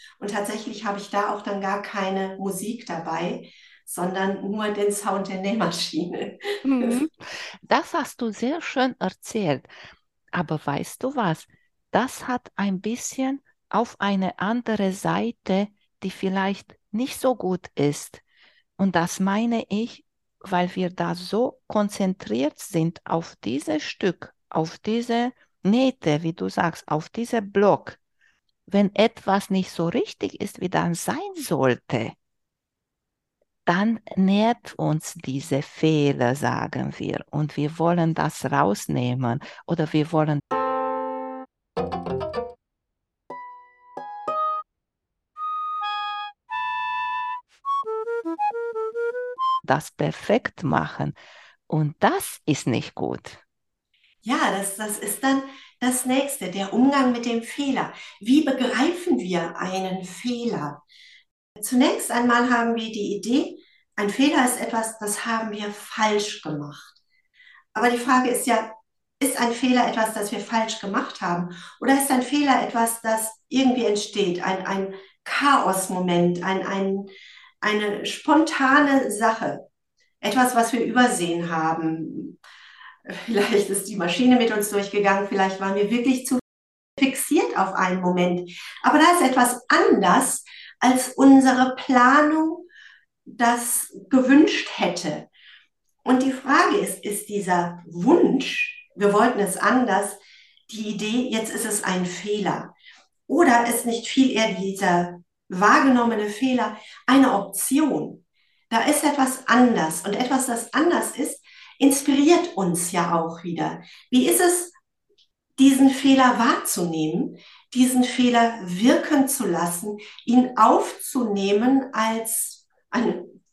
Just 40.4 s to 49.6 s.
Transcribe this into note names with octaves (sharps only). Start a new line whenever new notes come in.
C4 A4
F2 D#3 F3 B3 D#6
F3 C4 F#4
F2 C3
D#4 E4
A#3 B4 D5
B5
G#5
D#5
D#6
G#5
A5 B5
C#6
A4
A#4
E4
G#5
A#4
A4
A#4
B4
C6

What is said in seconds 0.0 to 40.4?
Und tatsächlich habe ich da auch dann gar keine Musik dabei, sondern nur den Sound der Nähmaschine. Mhm. Das hast du sehr schön erzählt. Aber weißt du was? Das hat ein bisschen auf eine andere Seite, die vielleicht nicht so gut ist. Und das meine ich, weil wir da so konzentriert sind auf dieses Stück, auf diese Nähte, wie du sagst, auf diese Block, wenn etwas nicht so richtig ist, wie dann sein sollte, dann nährt uns diese Fehler, sagen wir, und wir wollen das rausnehmen oder wir wollen